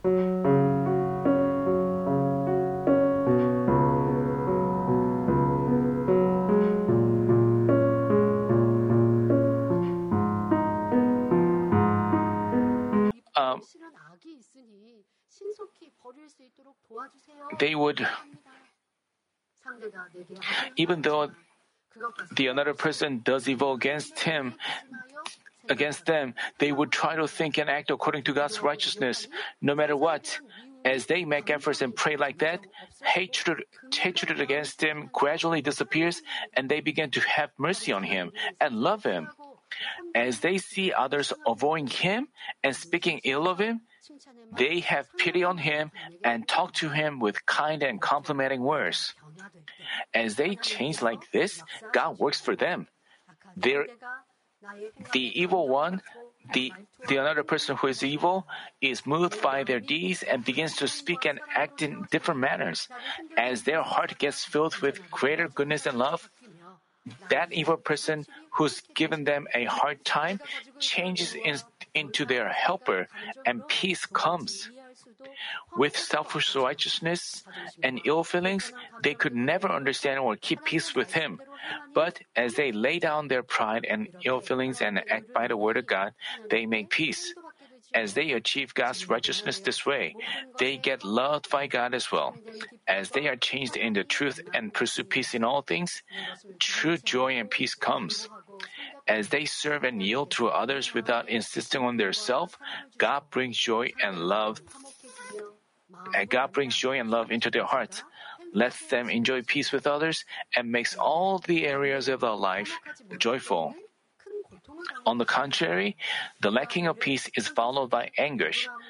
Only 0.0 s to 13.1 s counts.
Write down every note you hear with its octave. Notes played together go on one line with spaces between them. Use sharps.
F#3
C#3
F#4
C#4
F#3
C#3
F#4
C#4
B2
C#2
B3
F#3
B2
C#2
B3
F#3
G#3
A#2
A#2
C#4
G#3
A#2
A#2
C#4
F3
G#2
D#4
B3
F3
G#2
D#4
B3
G#3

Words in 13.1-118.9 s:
um, they would, even though the another person does evil against him, against them, they would try to think and act according to God's righteousness, no matter what. As they make efforts and pray like that, hatred, hatred against him gradually disappears and they begin to have mercy on him and love him. As they see others avoiding him and speaking ill of him, they have pity on him and talk to him with kind and complimenting words. As they change like this, God works for them. They're- The evil one, the, the another person who is evil, is moved by their deeds and begins to speak and act in different manners. As their heart gets filled with greater goodness and love, that evil person who's given them a hard time changes in, into their helper and peace comes. With selfish righteousness and ill feelings, they could never understand or keep peace with him. But as they lay down their pride and ill feelings and act by the word of God, they make peace. As they achieve God's righteousness this way, they get loved by God as well. As they are changed in the truth and pursue peace in all things, true joy and peace comes. As they serve and yield to others without insisting on their self, God brings joy and love. And God brings joy and love into their hearts, lets them enjoy peace with others, and makes all the areas of their life joyful. On the contrary, the lacking of peace is followed by anguish.